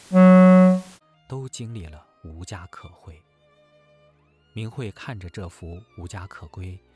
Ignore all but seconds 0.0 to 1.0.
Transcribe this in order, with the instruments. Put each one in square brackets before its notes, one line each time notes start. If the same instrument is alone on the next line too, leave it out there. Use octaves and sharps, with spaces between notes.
[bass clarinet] F#3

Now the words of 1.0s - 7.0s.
都经历了无家可归。明慧看着这幅无家可归，